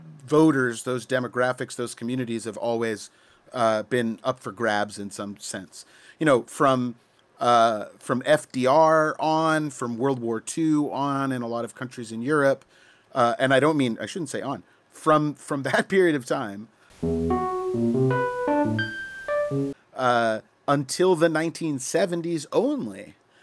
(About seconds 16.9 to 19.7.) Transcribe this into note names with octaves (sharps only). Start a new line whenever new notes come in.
E2
F#4
A#2
C3
B4
D4
A2
G6
D5
C#3